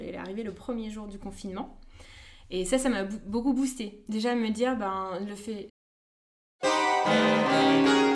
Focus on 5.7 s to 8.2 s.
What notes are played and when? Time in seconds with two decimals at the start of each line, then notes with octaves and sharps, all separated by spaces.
6.63 D#4 G4 C5 F#5 B5
7.05 D#3 G3 A3 B3 B4 C5
7.46 B2 D#3 C#4 G4
7.84 F#4 G#4 A#4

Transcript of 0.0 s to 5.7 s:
Elle est arrivée le premier jour du confinement. Et ça, ça m'a beaucoup boosté. Déjà, me dire, ben, le fait.